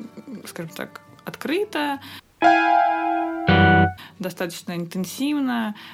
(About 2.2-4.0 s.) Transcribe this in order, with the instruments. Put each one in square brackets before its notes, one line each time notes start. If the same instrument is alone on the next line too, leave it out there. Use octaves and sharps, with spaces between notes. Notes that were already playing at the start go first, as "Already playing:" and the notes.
[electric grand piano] E4 F5 G5 [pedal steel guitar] G#5
[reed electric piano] F#2 [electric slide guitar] E3 G3 [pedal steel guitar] F#5